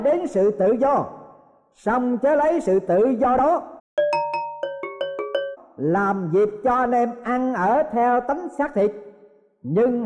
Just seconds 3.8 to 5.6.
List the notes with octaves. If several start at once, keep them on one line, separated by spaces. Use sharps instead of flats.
D5
A#5
A#5
C#5
G4
C#5
G#4
C#5